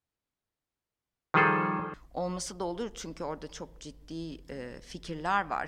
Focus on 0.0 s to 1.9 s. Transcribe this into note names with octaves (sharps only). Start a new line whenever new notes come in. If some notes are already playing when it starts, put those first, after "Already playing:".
D#3 F3 G3 G#4 A4 C5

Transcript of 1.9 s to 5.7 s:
olması da olur çünkü orada çok ciddi e, fikirler var.